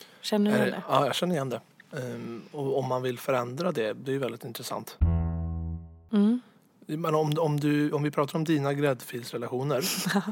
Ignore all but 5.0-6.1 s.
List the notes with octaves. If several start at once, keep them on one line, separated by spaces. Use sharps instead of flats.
E2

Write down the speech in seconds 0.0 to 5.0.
Känner du Är igen det-? Ja, jag känner igen det. Ehm, och om man vill förändra det, det är väldigt intressant.